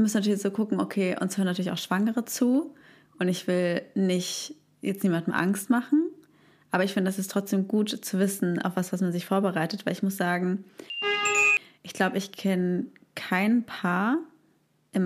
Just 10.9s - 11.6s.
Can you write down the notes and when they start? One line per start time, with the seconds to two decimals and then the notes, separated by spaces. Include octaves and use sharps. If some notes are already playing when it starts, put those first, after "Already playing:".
Already playing: F7
11.03 G#4
11.25 E7
11.35 D#7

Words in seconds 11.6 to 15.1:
ich glaube, ich kenne kein Paar in